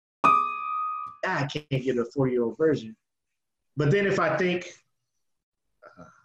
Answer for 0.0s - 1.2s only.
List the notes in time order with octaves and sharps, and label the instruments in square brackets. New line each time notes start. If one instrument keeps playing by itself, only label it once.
[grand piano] D6 D#6